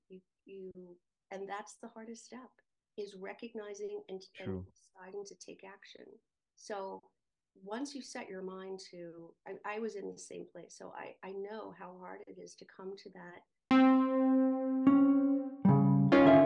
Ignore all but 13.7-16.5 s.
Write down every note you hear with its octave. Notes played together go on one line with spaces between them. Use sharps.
C4
C#4
C#3 G3
D#3 C#4 F4 F5
D3 E5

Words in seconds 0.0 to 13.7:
You, you, and that's the hardest step is recognizing and, and deciding to take action. So once you set your mind to, I, I was in the same place, so I, I know how hard it is to come to that